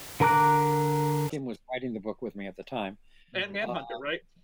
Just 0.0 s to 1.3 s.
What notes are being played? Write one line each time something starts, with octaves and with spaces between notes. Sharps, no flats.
D3 A#4 A#5 D6 F#6